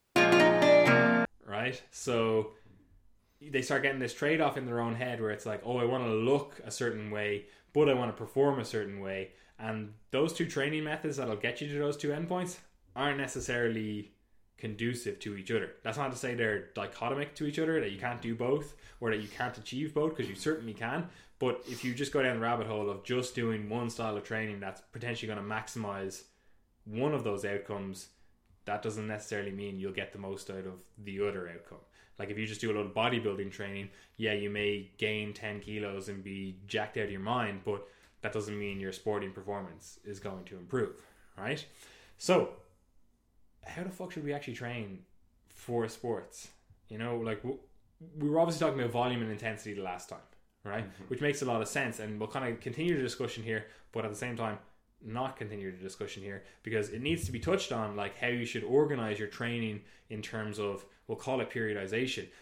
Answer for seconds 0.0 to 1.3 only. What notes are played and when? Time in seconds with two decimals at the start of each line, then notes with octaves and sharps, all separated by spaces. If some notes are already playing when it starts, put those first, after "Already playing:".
0.16 A#2 F3 G#3 F4
0.32 F4
0.40 D#4
0.62 D4
0.85 C3 F3 A#3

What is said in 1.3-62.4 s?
Right? So they start getting this trade off in their own head where it's like, oh, I want to look a certain way, but I want to perform a certain way. And those two training methods that'll get you to those two endpoints aren't necessarily conducive to each other. That's not to say they're dichotomic to each other, that you can't do both, or that you can't achieve both, because you certainly can. But if you just go down the rabbit hole of just doing one style of training that's potentially going to maximize one of those outcomes, that doesn't necessarily mean you'll get the most out of the other outcome. Like if you just do a lot of bodybuilding training, yeah, you may gain 10 kilos and be jacked out of your mind, but that doesn't mean your sporting performance is going to improve, right? So, how the fuck should we actually train for sports? You know, like we were obviously talking about volume and intensity the last time, right? Mm-hmm. Which makes a lot of sense, and we'll kind of continue the discussion here, but at the same time, not continue the discussion here because it needs to be touched on, like how you should organize your training in terms of we'll call it periodization.